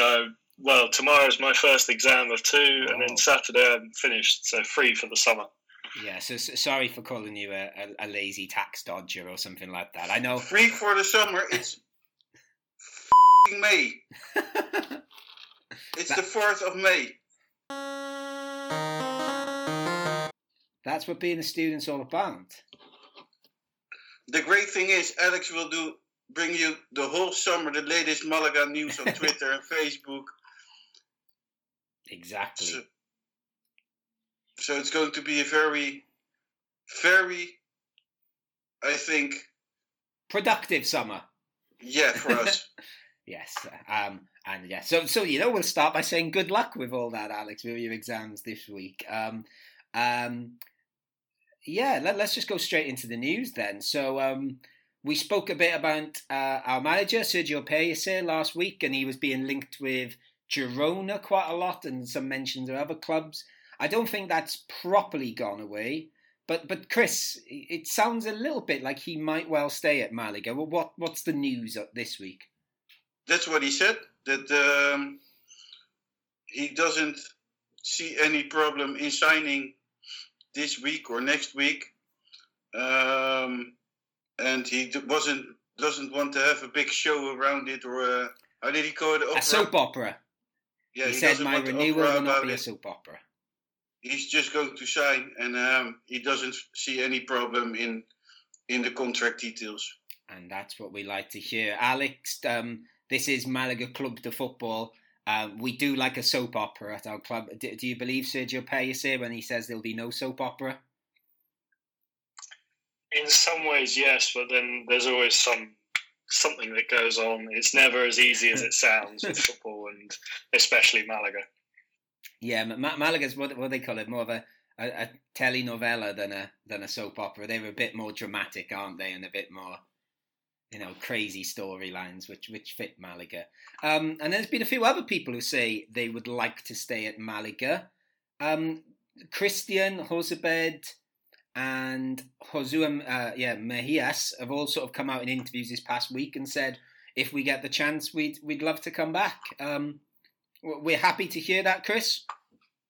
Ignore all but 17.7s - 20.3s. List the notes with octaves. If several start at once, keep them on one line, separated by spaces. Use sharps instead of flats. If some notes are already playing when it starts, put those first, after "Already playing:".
Already playing: C#4
D#3 D#4
C4
D#4
C#4
C#4
D#3 D#4
F3 F4
D#3 D#4